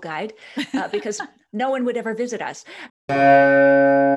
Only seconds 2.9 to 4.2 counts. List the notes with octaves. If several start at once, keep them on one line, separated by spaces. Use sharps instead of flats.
C#3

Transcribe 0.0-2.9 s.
guide uh, because no one would ever visit us.